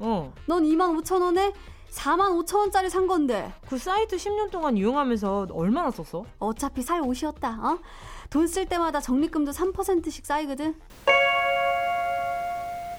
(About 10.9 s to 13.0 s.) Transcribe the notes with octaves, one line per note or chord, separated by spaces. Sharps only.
C#5 F5 C#7 F7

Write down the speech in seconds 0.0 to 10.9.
어. 넌 2만 5천원에 4만 5천 원짜리 산 건데. 그 사이트 10년 동안 이용하면서 얼마나 썼어? 어차피 살 옷이었다. 어? 돈 쓸 때마다 적립금도 3%씩 쌓이거든.